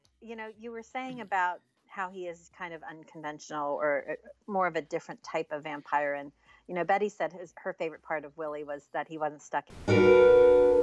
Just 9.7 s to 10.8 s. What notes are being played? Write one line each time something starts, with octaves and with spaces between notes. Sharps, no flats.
D4 F#4 A#4 B4